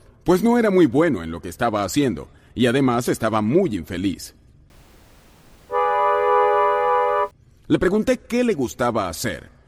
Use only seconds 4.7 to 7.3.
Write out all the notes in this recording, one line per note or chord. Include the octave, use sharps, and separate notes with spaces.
G#4 B4 D5